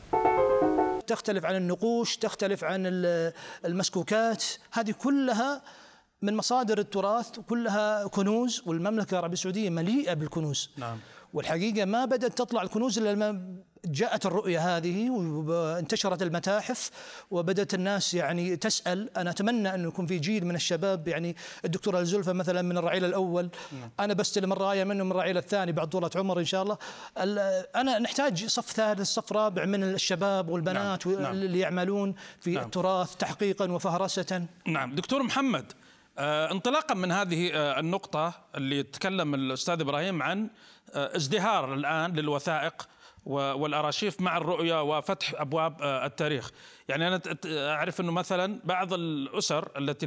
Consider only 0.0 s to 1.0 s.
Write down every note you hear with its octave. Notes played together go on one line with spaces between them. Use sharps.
F#4 A4
F#4 A4
G#4 C5
G#4 C5
D#4 F#4
F#4 A4